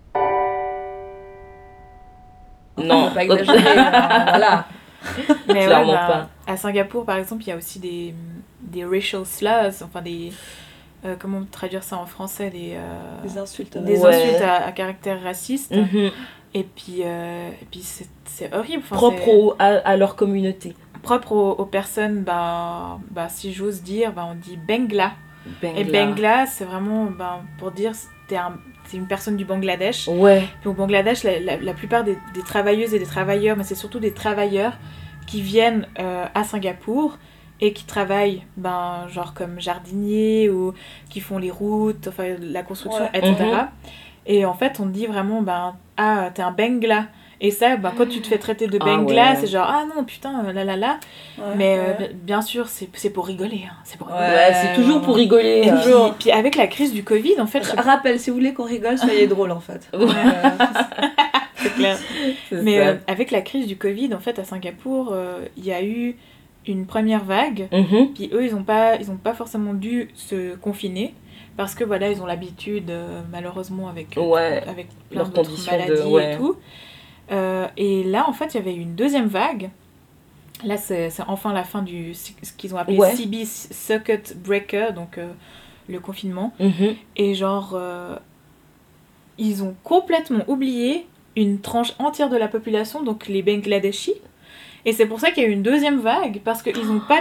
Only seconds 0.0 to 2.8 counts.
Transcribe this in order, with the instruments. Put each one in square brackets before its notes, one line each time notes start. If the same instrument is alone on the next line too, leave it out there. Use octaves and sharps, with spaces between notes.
[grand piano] G4 D5 F#5 A5 B5